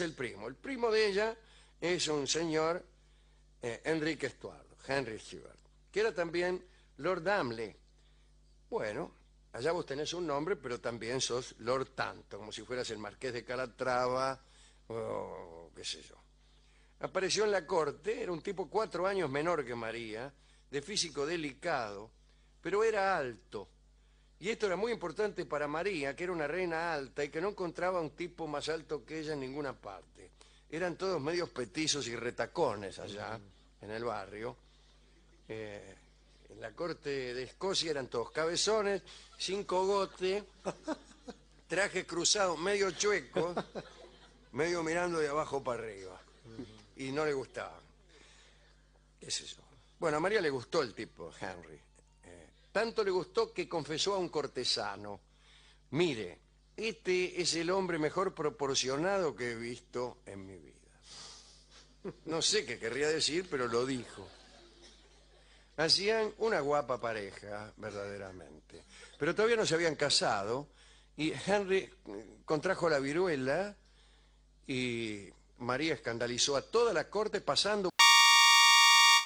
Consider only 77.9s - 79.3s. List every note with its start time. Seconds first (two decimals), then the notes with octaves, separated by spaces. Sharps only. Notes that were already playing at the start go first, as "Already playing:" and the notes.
77.99 A#5 C#6 D6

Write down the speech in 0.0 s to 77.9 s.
el primo. El primo de ella es un señor eh, Enrique Estuardo, Henry Stewart, que era también Lord Damley. Bueno, allá vos tenés un nombre, pero también sos Lord Tanto, como si fueras el marqués de Calatrava o qué sé yo. Apareció en la corte, era un tipo cuatro años menor que María, de físico delicado, pero era alto. Y esto era muy importante para María, que era una reina alta y que no encontraba un tipo más alto que ella en ninguna parte. Eran todos medios petizos y retacones allá, en el barrio. Eh, en la corte de Escocia eran todos cabezones, sin cogote, traje cruzado, medio chueco, medio mirando de abajo para arriba. Y no le gustaba. ¿Qué es eso? Bueno, a María le gustó el tipo, Henry. Tanto le gustó que confesó a un cortesano, mire, este es el hombre mejor proporcionado que he visto en mi vida. No sé qué querría decir, pero lo dijo. Hacían una guapa pareja, verdaderamente. Pero todavía no se habían casado y Henry eh, contrajo la viruela y María escandalizó a toda la corte pasando